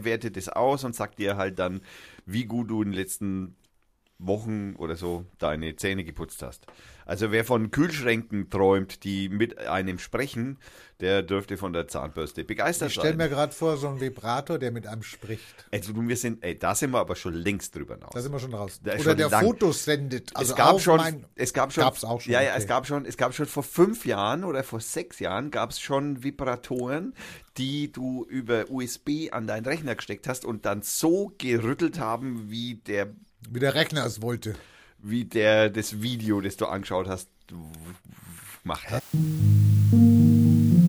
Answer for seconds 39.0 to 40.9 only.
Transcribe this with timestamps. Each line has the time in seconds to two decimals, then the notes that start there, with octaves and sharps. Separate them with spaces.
39.14 D#3
39.40 G#2
39.67 G#2
39.93 A#3
40.19 D#3
40.46 D#3
40.71 F3